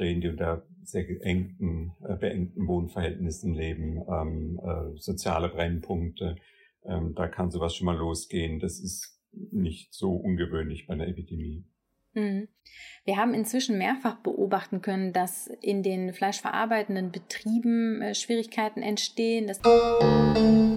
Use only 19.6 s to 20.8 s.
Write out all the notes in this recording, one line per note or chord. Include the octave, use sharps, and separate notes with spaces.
A#3 D#6
D2
A3